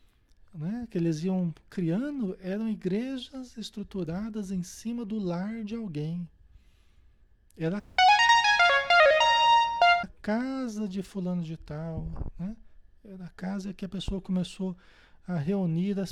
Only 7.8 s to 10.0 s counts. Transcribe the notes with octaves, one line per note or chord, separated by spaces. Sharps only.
F#5
G#5
A#5
A#5
G#5
F5
C#5
F5
D#5
C#5
D#5
A#5
F5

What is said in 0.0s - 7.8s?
né, que eles iam criando eram igrejas estruturadas em cima do lar de alguém. Era